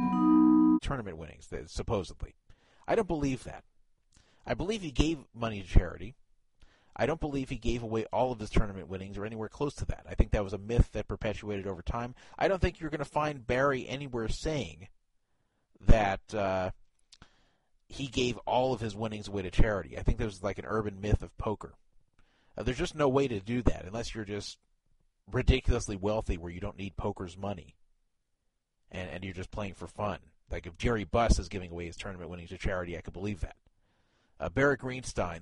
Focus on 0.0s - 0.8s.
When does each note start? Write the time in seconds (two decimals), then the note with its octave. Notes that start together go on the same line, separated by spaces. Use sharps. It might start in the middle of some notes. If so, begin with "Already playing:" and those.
Already playing: F#3 B3
0.13 D#4